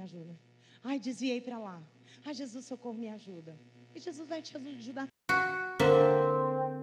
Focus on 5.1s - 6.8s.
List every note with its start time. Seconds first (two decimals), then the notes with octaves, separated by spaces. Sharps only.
5.29 F#4
5.79 D3 A#3 C4 E5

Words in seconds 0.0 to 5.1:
ajuda. Ai, desviei para lá. Ai, Jesus, socorro, me ajuda. E Jesus vai te ajudar